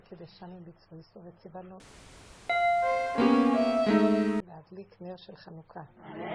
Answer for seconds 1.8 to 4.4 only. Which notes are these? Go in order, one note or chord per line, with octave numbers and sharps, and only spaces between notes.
F5
C5
A#3 B3 C#4 G4
E5
G#3 A3 D#4